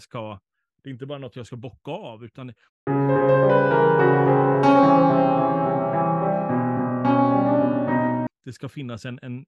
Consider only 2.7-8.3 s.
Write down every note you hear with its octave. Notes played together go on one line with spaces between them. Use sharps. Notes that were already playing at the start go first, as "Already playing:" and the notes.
C#3
C5
C#3
C5
G3
B4
E3 A#4
C#3 F#4
C#3 C4
C3
C#4
C4
E3
C4
C3
C4
E3
C3
E3
G3
B2
B2
B2 C#4
G3
D4
B2
B2 D#4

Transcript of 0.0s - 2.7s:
ska, det är inte bara något jag ska bocka av, utan